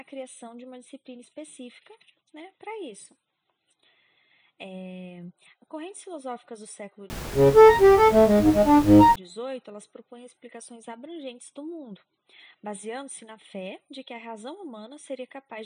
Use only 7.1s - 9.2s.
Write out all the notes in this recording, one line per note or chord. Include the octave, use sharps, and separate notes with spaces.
C#3
A4
A#5
G4
A4
A3
G#3
G#2
G#3
D4
G#2
A#5